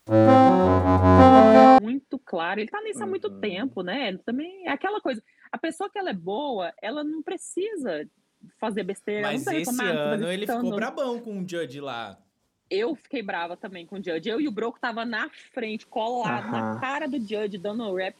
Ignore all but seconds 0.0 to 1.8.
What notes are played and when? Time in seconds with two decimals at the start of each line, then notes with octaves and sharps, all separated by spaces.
0.09 A2
0.27 C4
0.45 F#3
0.63 F#2
0.82 F#2
1.00 F#2
1.17 C4
1.35 A3
1.53 C4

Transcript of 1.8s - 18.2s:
Muito claro. Ele tá nisso há muito uhum. tempo, né? Também é aquela coisa. A pessoa que ela é boa, ela não precisa fazer besteira. Mas esse ano ele ficou brabão com o Judge lá. Eu fiquei brava também com o Judge. Eu e o Broco tava na frente, colado, na cara do Judge, dando um rap